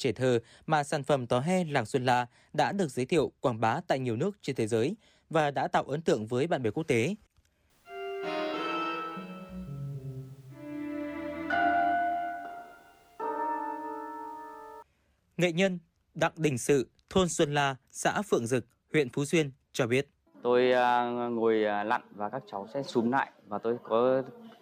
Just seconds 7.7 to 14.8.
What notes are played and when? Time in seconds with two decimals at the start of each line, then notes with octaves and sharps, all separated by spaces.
7.87 G4 F5
8.23 F#3 G#3 D#4 F4 F#4
8.54 E3 A4 A#4 E6 G6
9.16 F#3
9.49 B1
9.67 C#3
9.94 C3
10.52 E2 D4 E4
11.50 F5 G5 F#6
12.45 F5
13.20 D4 D#4 A4